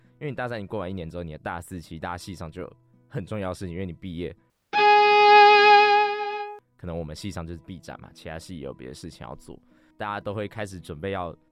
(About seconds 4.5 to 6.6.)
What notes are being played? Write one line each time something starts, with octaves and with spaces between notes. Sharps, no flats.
G#4 G#5